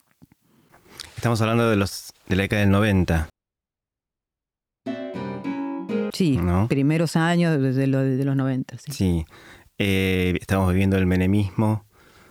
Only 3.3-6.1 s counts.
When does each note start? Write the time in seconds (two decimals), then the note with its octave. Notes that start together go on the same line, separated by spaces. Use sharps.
4.86 C4 F#4 D5 E5
5.14 F#2 C3 G3 D4 C5 G5
5.44 F#3 C#4 E4
5.89 G#3 G#4 A#4 C5 G5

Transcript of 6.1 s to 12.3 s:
Sí, primeros años de, los 90. Sí, eh, estamos viviendo el menemismo.